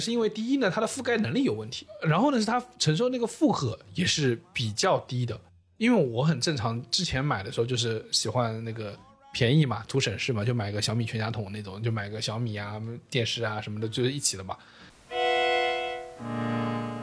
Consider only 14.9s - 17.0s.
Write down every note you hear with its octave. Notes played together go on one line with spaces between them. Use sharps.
F4 B4 E5 F#5
A#2 D3 G#3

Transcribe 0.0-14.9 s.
是因为第一呢，它的覆盖能力有问题，然后呢，是它承受那个负荷也是比较低的。因为我很正常，之前买的时候就是喜欢那个便宜嘛，图省事嘛，就买个小米全家桶那种，就买个小米啊、电视啊什么的，就是一起的嘛。